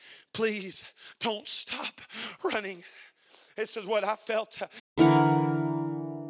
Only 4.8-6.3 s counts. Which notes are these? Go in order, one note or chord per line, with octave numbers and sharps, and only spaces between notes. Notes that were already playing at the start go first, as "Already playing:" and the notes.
D3 E3 A#4 F#5